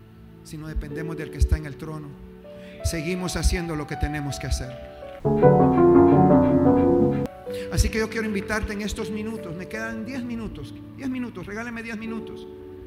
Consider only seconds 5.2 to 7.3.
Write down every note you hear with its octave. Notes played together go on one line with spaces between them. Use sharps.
D2 G#4
D3 F#3 B4
F2 F#4
F3 F4
F#2 F4
D3 F#3
F2 D4
C#3 F3
F#2 B3
F3
C#2